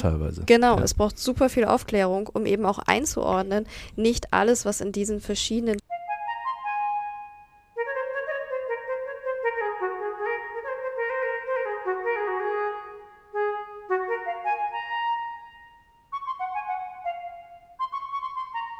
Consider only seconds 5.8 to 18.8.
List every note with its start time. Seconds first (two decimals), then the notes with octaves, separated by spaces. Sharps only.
5.90 F5
6.08 G#5
6.27 A#5
6.45 C6
6.64 G#5
7.76 A#4
7.86 C#5
7.94 C5
8.13 C#5
8.27 D#5
8.31 C#5
8.50 C5
8.68 A#4
8.87 C5
9.06 C#5
9.24 C5
9.43 A#4
9.55 A#4
9.61 G#4
9.80 F#4
9.99 G#4
10.18 G#4
10.26 A#4
10.54 A#4
10.64 C#5
10.68 C5
10.82 C5
10.96 A#4
11.10 C5
11.23 A#4
11.46 C5
11.56 A#4
11.65 G#4
11.85 F#4
12.04 A#4
12.16 G#4
12.27 F#4
12.40 G#4
13.33 G#4
13.89 F#4
14.08 A#4
14.26 F5
14.44 G#5
14.72 A#5
16.12 C#6
16.26 C6
16.39 F#5
16.54 G#5
16.68 F#5
17.04 F5
17.79 C6
17.92 C#6
18.12 C#6
18.21 C6
18.35 C6
18.53 A#5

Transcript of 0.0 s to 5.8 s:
Teilweise. Genau, ja. es braucht super viel Aufklärung, um eben auch einzuordnen, nicht alles, was in diesen verschiedenen